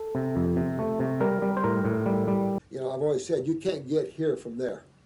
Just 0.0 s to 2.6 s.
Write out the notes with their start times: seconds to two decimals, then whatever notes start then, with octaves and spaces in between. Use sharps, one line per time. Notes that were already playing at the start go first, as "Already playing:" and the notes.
Already playing: A4
0.15 C3
0.36 F2
0.56 C3
0.79 A3
1.00 C3
1.20 G3 A#4
1.42 G3
1.57 C5
1.64 A2 A#4
1.85 A2
2.06 G3
2.27 G3